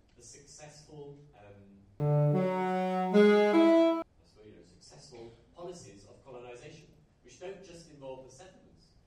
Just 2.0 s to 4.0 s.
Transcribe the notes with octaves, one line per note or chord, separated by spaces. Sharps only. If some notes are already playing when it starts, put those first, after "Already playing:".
Already playing: D3
F#3
G#3
E4